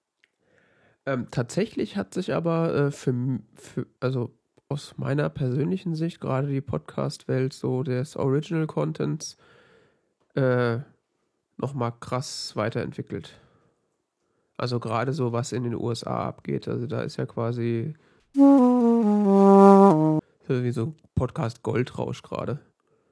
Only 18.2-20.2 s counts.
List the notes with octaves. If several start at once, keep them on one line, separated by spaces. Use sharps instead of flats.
C#4
B3
A#3
G#3
G3
D#3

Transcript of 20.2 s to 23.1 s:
so wie so Podcast Goldrausch gerade.